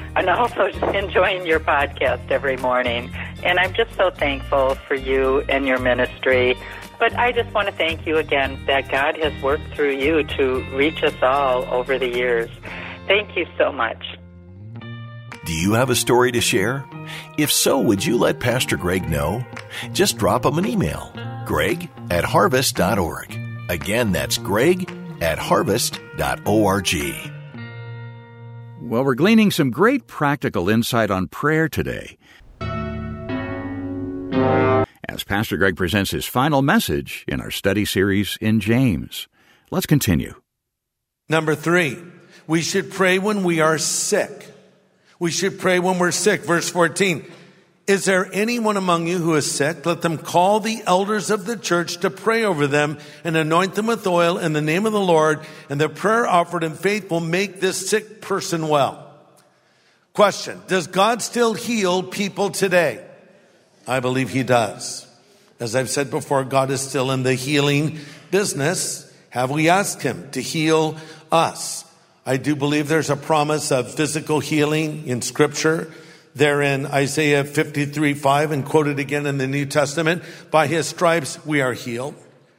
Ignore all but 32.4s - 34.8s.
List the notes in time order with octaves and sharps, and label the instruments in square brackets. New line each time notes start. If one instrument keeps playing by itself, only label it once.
[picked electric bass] D#2 A2 [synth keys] F#4 E5 E6
[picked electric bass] G1 C4 [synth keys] A2 C#4 F#4
[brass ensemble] D#2 C3 [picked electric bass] G#2 F#3 [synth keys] C4 D#4 C5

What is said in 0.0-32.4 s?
And also enjoying your podcast every morning. And I'm just so thankful for you and your ministry. But I just want to thank you again that God has worked through you to reach us all over the years. Thank you so much. Do you have a story to share? If so, would you let Pastor Greg know? Just drop him an email greg at harvest.org. Again, that's greg at harvest.org. Well, we're gleaning some great practical insight on prayer today